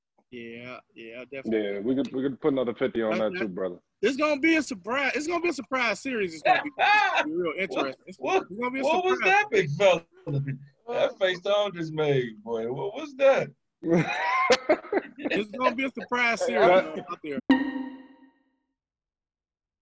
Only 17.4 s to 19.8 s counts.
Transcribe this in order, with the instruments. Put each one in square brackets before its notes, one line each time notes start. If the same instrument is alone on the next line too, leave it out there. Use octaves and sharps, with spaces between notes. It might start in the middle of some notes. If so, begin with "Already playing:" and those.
[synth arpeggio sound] C4 A#5